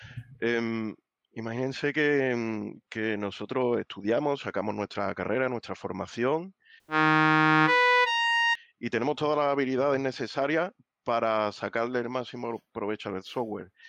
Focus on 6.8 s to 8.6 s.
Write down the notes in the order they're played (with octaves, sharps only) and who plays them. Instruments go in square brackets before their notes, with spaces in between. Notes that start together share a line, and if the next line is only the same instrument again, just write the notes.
[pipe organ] D#3
B4
A#5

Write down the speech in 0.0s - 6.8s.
Em, imagínense que, que, nosotros estudiamos, sacamos nuestra carrera, nuestra formación